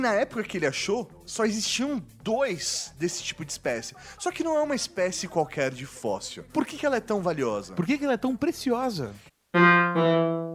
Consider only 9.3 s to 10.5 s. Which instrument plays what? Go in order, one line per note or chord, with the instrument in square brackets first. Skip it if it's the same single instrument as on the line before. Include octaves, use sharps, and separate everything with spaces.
[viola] F3
E3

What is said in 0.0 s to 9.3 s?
na época que ele achou, só existiam dois desse tipo de espécie. Só que não é uma espécie qualquer de fóssil. Por que, que ela é tão valiosa? Por que, que ela é tão preciosa?